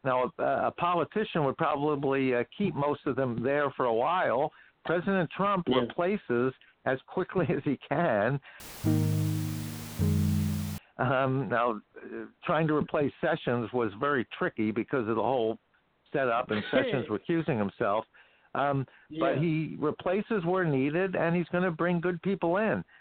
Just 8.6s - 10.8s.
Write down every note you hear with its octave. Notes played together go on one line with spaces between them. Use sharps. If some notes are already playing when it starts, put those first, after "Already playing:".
G#2 D#3 A#3 D#4
F#2 D#3 G#3